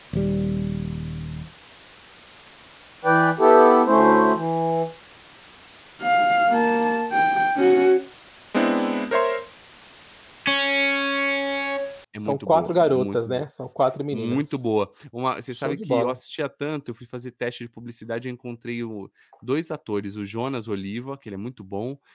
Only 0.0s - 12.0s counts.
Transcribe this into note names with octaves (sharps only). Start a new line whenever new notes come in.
D#1 G3
E3 B4 D5 G5
B3 E4 G4 A4
D2 A3 C#4 E4 C5
E3
F5
A#3 A5
G5
C#4 F#4
G#3 B3 C4 D4 E4
A#4 C5 C#5 E5 C6
C#4 C#5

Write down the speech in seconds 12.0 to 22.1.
É São quatro boa, garotas, né? São quatro meninas. Muito boa. Uma, você sabe que bola. eu assistia tanto, eu fui fazer teste de publicidade e encontrei o, dois atores, o Jonas Oliva, que ele é muito bom,